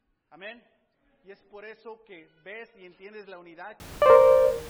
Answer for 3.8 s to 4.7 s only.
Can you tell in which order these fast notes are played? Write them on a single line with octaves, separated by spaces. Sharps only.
D5 C5 A#4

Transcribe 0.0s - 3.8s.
Amén. Y es por eso que ves y entiendes la unidad